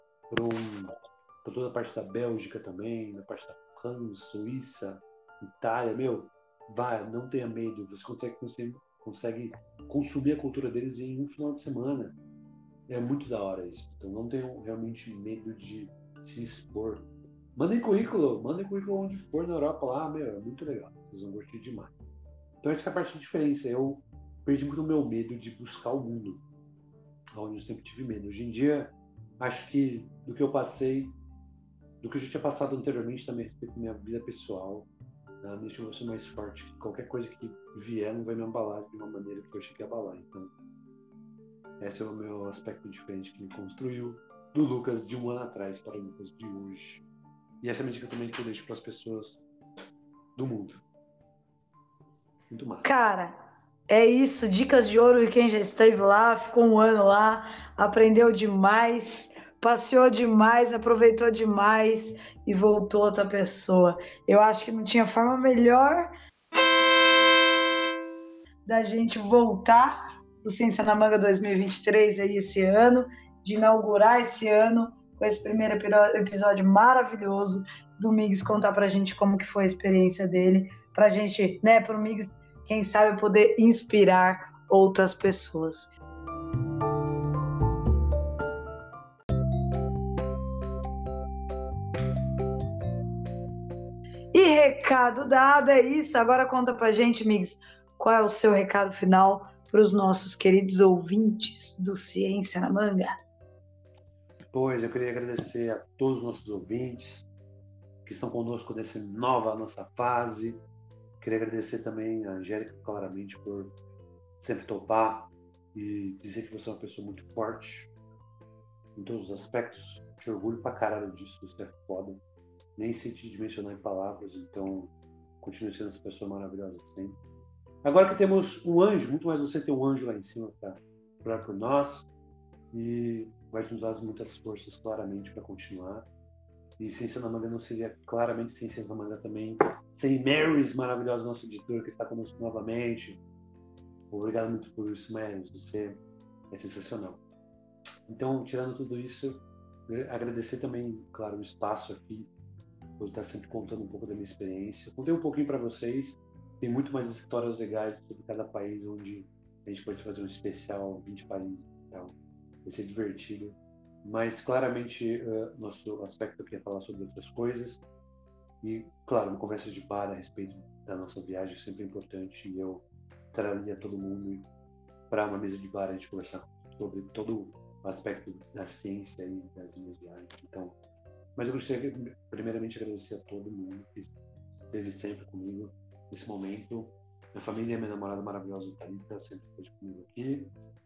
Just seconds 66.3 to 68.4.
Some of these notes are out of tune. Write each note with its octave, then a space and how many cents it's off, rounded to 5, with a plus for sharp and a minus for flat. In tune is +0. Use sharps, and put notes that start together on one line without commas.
E4 +0 C5 +0